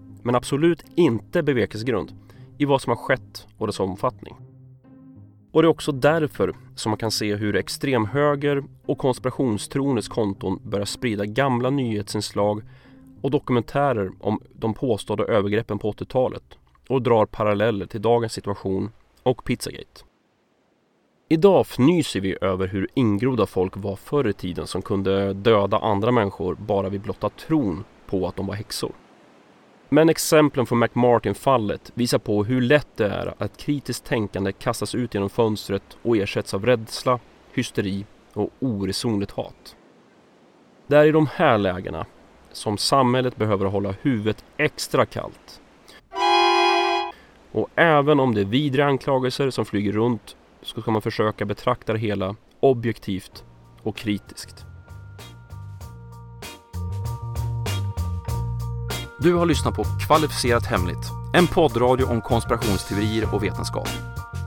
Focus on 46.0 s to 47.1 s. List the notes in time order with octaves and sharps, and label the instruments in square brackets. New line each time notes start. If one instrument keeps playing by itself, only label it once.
[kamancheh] F4 G4 [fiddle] G#5 B5